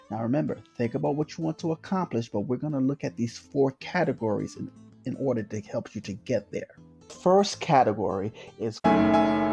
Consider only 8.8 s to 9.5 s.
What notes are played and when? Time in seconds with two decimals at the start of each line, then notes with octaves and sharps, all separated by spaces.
8.84 F#1 F#2 D#3 A3 E5 G#5
9.14 E5 G#5